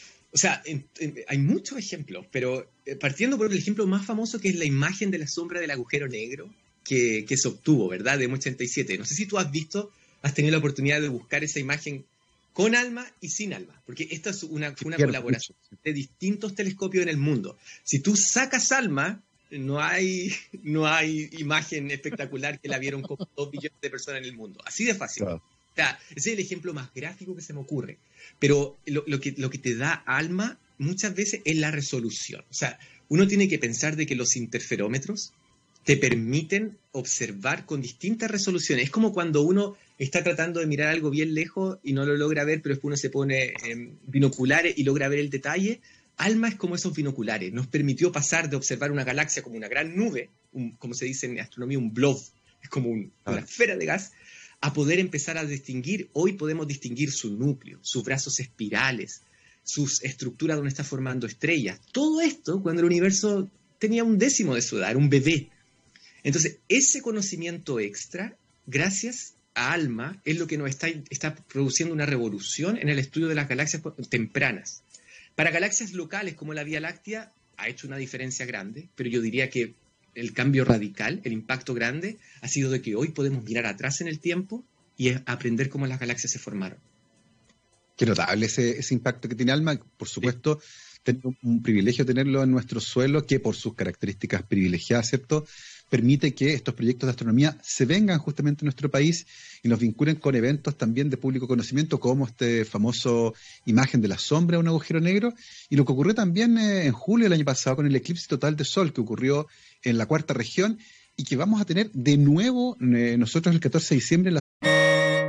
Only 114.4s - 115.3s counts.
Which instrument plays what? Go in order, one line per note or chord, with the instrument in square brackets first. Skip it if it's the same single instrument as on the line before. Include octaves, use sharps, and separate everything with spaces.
[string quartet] D#3 C#5 A#6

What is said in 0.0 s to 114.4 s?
o sea, hay muchos ejemplos, pero eh, partiendo por el ejemplo más famoso que es la imagen de la sombra del agujero negro, que, se obtuvo, ¿verdad? De M87. No sé si tú has visto, has tenido la oportunidad de buscar esa imagen con alma y sin alma, porque esta es una, una colaboración de distintos telescopios en el mundo. Si tú sacas alma, no hay, no hay imagen espectacular que la vieron como dos billones de personas en el mundo. Así de fácil. O sea, ese es el ejemplo más gráfico que se me ocurre. Pero lo, lo, que, lo que te da alma muchas veces es la resolución. O sea, uno tiene que pensar de que los interferómetros te permiten observar con distintas resoluciones. Es como cuando uno está tratando de mirar algo bien lejos y no lo logra ver, pero después uno se pone en binoculares y logra ver el detalle. Alma es como esos binoculares. Nos permitió pasar de observar una galaxia como una gran nube, como se dice en astronomía, un blob, es como una ah. esfera de gas, a poder empezar a distinguir, hoy podemos distinguir su núcleo, sus brazos espirales, sus estructuras donde está formando estrellas. Todo esto cuando el universo tenía un décimo de su edad, era un bebé. Entonces, ese conocimiento extra, gracias a ALMA, es lo que nos está, está produciendo una revolución en el estudio de las galaxias tempranas. Para galaxias locales como la Vía Láctea, ha hecho una diferencia grande, pero yo diría que el cambio radical, el impacto grande, ha sido de que hoy podemos mirar atrás en el tiempo y aprender cómo las galaxias se formaron. Qué notable ese, impacto que tiene ALMA. Por supuesto, tenemos un privilegio tenerlo en nuestro suelo, que por sus características privilegiadas, ¿cierto? Permite que estos proyectos de astronomía se vengan justamente a nuestro país y nos vinculen con eventos también de público conocimiento, como este famoso imagen de la sombra de un agujero negro, y lo que ocurrió también eh, en julio del año pasado con el eclipse total de Sol que ocurrió en la cuarta región y que vamos a tener de nuevo eh, nosotros el 14 de diciembre en la